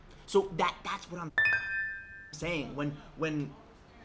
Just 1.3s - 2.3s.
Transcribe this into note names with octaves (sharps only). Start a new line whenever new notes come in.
A6
D#7
G6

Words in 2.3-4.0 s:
saying. When when